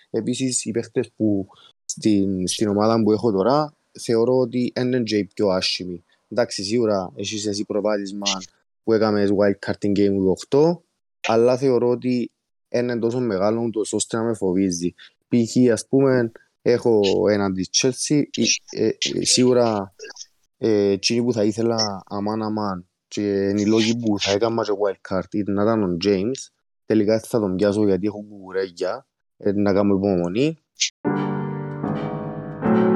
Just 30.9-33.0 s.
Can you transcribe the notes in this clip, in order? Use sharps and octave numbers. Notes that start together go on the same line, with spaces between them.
G2 D3 G3 A#3 D4
A1 G#2 D#3
B1 A2 F#3 A3 C4